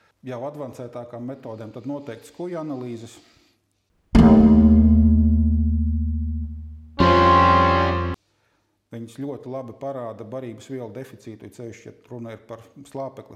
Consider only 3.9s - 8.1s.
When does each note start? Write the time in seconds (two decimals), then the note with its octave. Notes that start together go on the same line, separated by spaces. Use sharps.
4.15 D#2 A3
7.00 F2 F3 G3 C4 C#4 C6